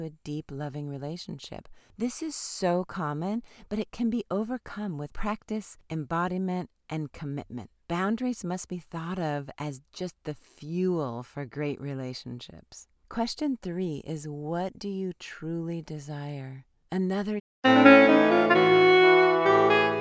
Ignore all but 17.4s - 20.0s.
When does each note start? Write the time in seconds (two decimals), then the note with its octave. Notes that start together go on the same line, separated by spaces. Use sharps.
17.63 A2 C4
17.75 D4
17.85 C#4
18.09 E3 D#4
18.31 F4
18.49 F4
18.54 E3 F#4
19.00 E3
19.45 A2 G4
19.68 G#4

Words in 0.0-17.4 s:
a deep, loving relationship? This is so common, but it can be overcome with practice, embodiment, and commitment. Boundaries must be thought of as just the fuel for great relationships. Question three is What do you truly desire? Another